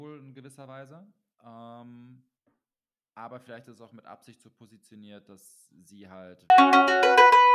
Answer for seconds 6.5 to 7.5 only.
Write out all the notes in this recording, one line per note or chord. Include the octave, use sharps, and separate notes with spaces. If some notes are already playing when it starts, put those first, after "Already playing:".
Already playing: F#4
C#4
C#4
F#4
B4
B4
B4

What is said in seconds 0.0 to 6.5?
wohl in gewisser Weise. Ähm, aber vielleicht ist es auch mit Absicht so positioniert, dass sie halt